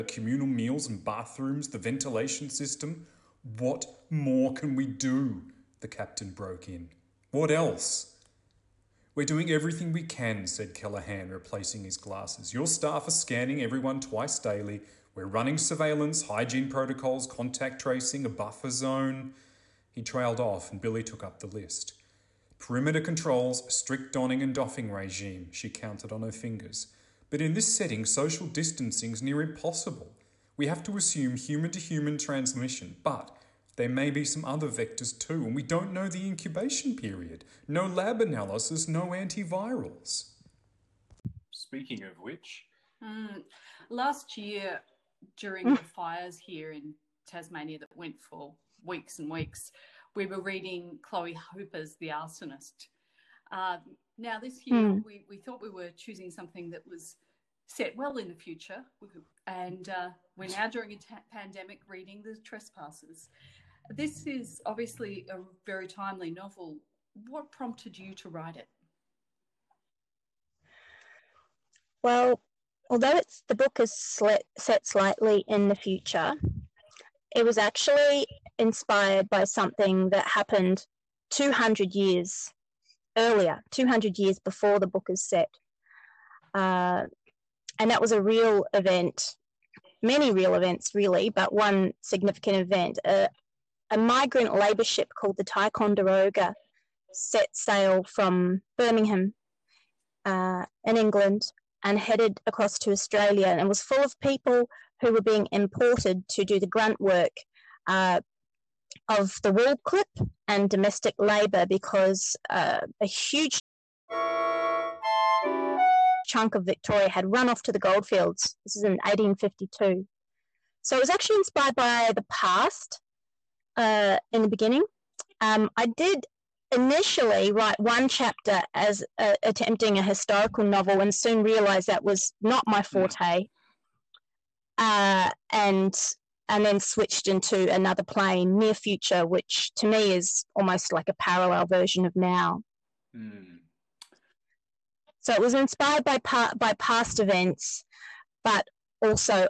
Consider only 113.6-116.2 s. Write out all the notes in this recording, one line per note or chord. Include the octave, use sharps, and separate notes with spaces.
C#2 E4 A#4 E5 C#6
E5 A5 C6
E3 C#4 E4 F#4 G4 D5
F#5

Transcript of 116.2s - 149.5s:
chunk of Victoria had run off to the goldfields. This is in 1852. So it was actually inspired by the past uh, in the beginning. Um, I did initially write one chapter as uh, attempting a historical novel and soon realized that was not my forte. Uh, and and then switched into another plane, near future, which to me is almost like a parallel version of now. Mm. So it was inspired by pa- by past events, but also